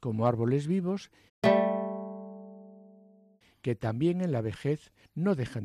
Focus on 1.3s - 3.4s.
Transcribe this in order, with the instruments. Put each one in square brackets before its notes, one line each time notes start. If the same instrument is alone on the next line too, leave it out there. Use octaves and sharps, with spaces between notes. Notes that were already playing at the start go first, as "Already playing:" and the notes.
[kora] G3 A3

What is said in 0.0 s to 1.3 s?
como árboles vivos